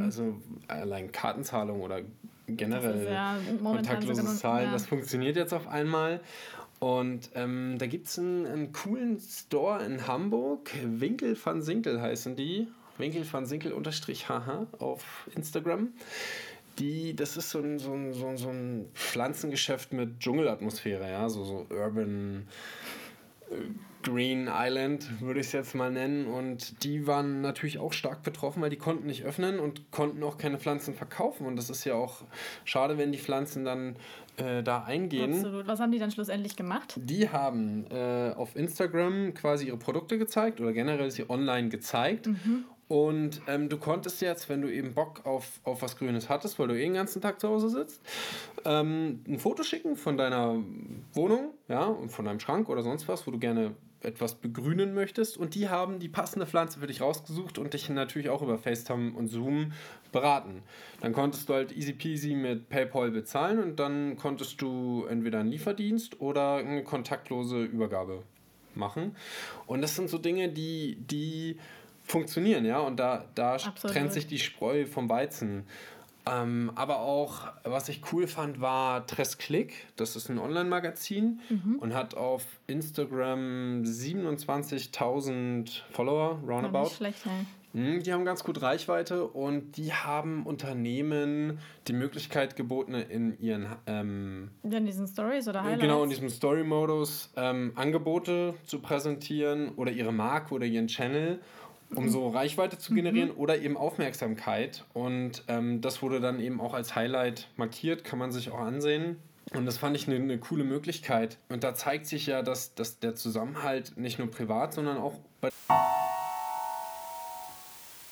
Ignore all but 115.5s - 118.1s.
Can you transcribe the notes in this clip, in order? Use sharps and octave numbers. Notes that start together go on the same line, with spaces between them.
E5 F#5 A5 A#5 C#6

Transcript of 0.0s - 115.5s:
also allein Kartenzahlung oder generell ja kontaktloses Zahlen, ja. das funktioniert jetzt auf einmal. Und ähm, da gibt es einen, einen coolen Store in Hamburg, Winkel van Sinkel heißen die. Winkel van Sinkel unterstrich haha auf Instagram. Die, das ist so ein, so ein, so ein, so ein Pflanzengeschäft mit Dschungelatmosphäre, ja, so, so Urban äh, Green Island, würde ich es jetzt mal nennen. Und die waren natürlich auch stark betroffen, weil die konnten nicht öffnen und konnten auch keine Pflanzen verkaufen. Und das ist ja auch schade, wenn die Pflanzen dann äh, da eingehen. Absolut. Was haben die dann schlussendlich gemacht? Die haben äh, auf Instagram quasi ihre Produkte gezeigt oder generell sie online gezeigt. Mhm. Und ähm, du konntest jetzt, wenn du eben Bock auf, auf was Grünes hattest, weil du eh den ganzen Tag zu Hause sitzt, ähm, ein Foto schicken von deiner Wohnung, ja, und von deinem Schrank oder sonst was, wo du gerne etwas begrünen möchtest. Und die haben die passende Pflanze für dich rausgesucht und dich natürlich auch über FaceTime und Zoom beraten. Dann konntest du halt easy peasy mit PayPal bezahlen und dann konntest du entweder einen Lieferdienst oder eine kontaktlose Übergabe machen. Und das sind so Dinge, die, die funktionieren, ja, und da, da trennt sich die Spreu vom Weizen. Ähm, aber auch, was ich cool fand, war Tresklick. Das ist ein Online-Magazin mhm. und hat auf Instagram 27.000 Follower, roundabout. Nicht schlecht, ne? Die haben ganz gut Reichweite und die haben Unternehmen die Möglichkeit geboten, in ihren. Ähm, in diesen Stories oder Highlights? Genau, in diesem Story-Modus ähm, Angebote zu präsentieren oder ihre Marke oder ihren Channel um so Reichweite zu generieren mhm. oder eben Aufmerksamkeit. Und ähm, das wurde dann eben auch als Highlight markiert, kann man sich auch ansehen. Und das fand ich eine, eine coole Möglichkeit. Und da zeigt sich ja, dass, dass der Zusammenhalt nicht nur privat, sondern auch bei